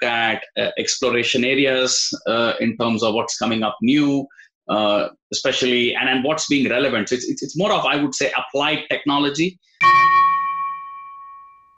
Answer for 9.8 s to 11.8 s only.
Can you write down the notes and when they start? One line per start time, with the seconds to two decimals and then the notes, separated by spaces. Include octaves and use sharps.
9.81 C#6 A#6 D7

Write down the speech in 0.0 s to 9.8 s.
at uh, exploration areas uh, in terms of what's coming up new, uh, especially and, and what's being relevant. So it's, it's, it's more of, I would say, applied technology.